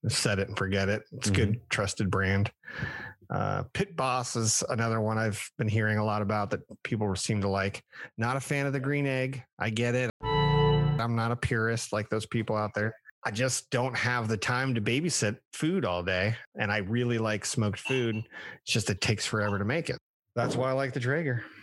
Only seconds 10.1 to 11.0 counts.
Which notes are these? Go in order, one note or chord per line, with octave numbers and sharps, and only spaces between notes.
A#1 D3 A4 B5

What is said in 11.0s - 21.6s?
I'm not a purist like those people out there. I just don't have the time to babysit food all day. And I really like smoked food. It's just it takes forever to make it. That's why I like the Traeger.